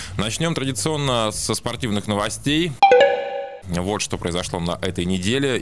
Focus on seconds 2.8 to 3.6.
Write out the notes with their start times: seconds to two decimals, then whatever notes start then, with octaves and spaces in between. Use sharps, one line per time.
2.83 G5
2.92 B4
3.01 C#5